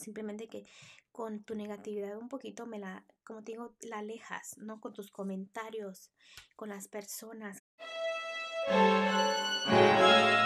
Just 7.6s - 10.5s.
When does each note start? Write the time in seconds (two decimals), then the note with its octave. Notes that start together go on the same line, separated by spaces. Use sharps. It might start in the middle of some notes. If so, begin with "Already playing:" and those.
7.82 E5
8.67 G3 A4 C5 C#5
9.10 F#6
9.68 A2 C#3 F#3 G#3 G5
10.01 D#5 F5 E6 G#6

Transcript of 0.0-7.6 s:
simplemente que con tu negatividad un poquito me la, como te digo, la alejas, ¿no? Con tus comentarios, con las personas